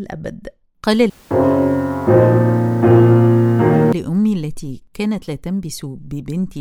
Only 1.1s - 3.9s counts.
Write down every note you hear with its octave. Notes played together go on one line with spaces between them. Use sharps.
F#2 C#3 F#3 C4
A#2 F3 C4 D#4
A#2 F3 C4 F4
D#3 F#3 A#3